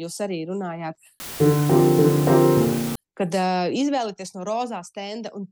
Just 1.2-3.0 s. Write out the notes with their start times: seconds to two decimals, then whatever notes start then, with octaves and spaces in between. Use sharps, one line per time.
1.40 D3
1.69 F3 C4 G4 A#4
1.98 D3
2.27 F3 C4 G4 A#4
2.56 A#2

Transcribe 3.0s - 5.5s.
kad uh, izvēlieties no rozā stenda,